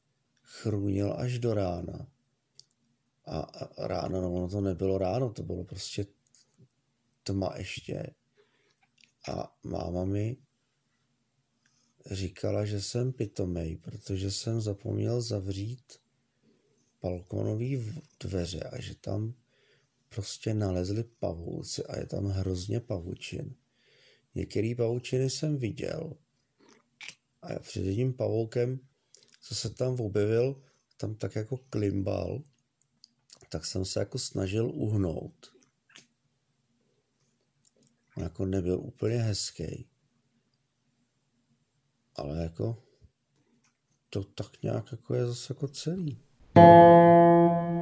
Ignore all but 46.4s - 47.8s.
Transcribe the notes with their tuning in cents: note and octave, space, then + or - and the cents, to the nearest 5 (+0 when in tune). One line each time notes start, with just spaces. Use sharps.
F3 -45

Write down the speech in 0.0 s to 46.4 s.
chrůnil až do rána. A, a ráno, no ono to nebylo ráno, to bylo prostě tma ještě. A máma mi říkala, že jsem pitomej, protože jsem zapomněl zavřít balkonový dveře a že tam prostě nalezli pavouci a je tam hrozně pavučin. Některý pavučiny jsem viděl a před jedním pavoukem, co se tam objevil, tam tak jako klimbal, tak jsem se jako snažil uhnout. On jako nebyl úplně hezký. Ale jako to tak nějak jako je zase jako celý.